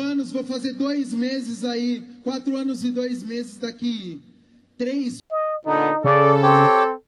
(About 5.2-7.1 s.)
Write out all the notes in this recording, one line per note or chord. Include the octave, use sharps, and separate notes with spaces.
D#5
A#2 D3 B3 D#4
C#3 A4 D5
C4 G4 C#5 G5